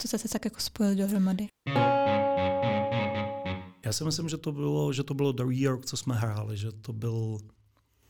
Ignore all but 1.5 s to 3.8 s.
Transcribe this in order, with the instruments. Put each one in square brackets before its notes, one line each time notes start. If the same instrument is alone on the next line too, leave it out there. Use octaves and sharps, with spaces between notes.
[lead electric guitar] C#3
[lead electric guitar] A#2 [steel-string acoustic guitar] C#4
[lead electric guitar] G#2
F#2
A#2
G#2
A#2
G#2
G#2
F#2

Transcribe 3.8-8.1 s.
Já si myslím, že to bylo, že to bylo druhý rok, co jsme hráli, že to byl